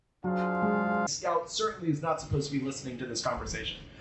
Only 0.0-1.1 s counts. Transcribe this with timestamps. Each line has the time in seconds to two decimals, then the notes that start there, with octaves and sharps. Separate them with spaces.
0.24 F#3 D4 F4 G#4 C5 F5
0.62 G#3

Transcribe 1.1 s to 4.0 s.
Scout certainly is not supposed to be listening to this conversation.